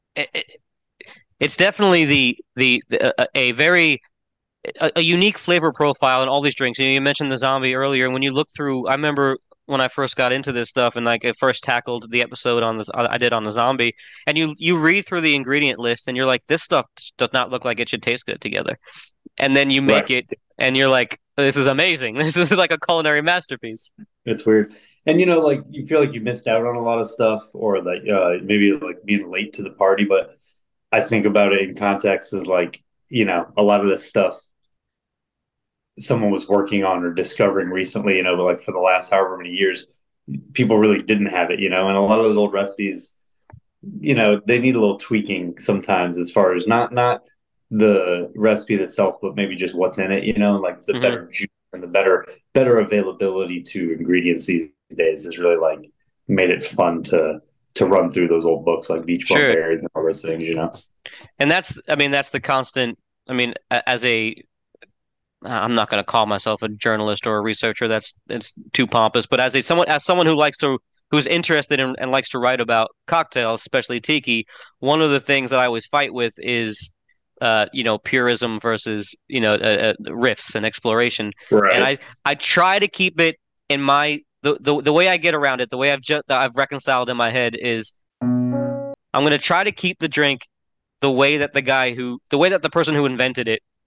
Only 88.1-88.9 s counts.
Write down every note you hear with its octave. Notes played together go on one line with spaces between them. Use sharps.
B2
C#4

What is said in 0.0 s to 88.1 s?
it, it, it's definitely the the, the a, a, very a, a, unique flavor profile in all these drinks. You, know, you mentioned the zombie earlier. and When you look through, I remember when I first got into this stuff and like I first tackled the episode on this I did on the zombie, and you you read through the ingredient list and you're like, this stuff does not look like it should taste good together, and then you make right. it and you're like, this is amazing. This is like a culinary masterpiece. It's weird, and you know, like you feel like you missed out on a lot of stuff, or like uh, maybe like being late to the party. But I think about it in context as like you know a lot of this stuff someone was working on or discovering recently. You know, like for the last however many years, people really didn't have it. You know, and a lot of those old recipes, you know, they need a little tweaking sometimes as far as not not the recipe itself, but maybe just what's in it. You know, like the mm-hmm. better juice and the better better availability to ingredients these days is really like made it fun to to run through those old books like Beach Bum sure. and all those things. You know, and that's I mean that's the constant. I mean, as a I'm not going to call myself a journalist or a researcher. That's it's too pompous. But as a someone as someone who likes to who's interested in, and likes to write about cocktails, especially tiki, one of the things that I always fight with is uh, you know, purism versus you know uh, uh, riffs and exploration. Right. And I I try to keep it in my the, the the way I get around it, the way I've just I've reconciled in my head is